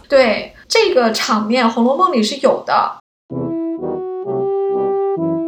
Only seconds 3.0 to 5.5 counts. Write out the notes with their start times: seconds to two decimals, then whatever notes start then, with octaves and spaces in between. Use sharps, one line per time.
3.30 E2 C3 E3 A3 E4
3.77 E2 D#3 G3 F#4
4.24 C2 C3 F#3 A3 G4
4.70 C2 B2 G3
5.17 F#2 E3 E4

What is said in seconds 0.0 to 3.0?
对这个场面，《红楼梦》里是有的。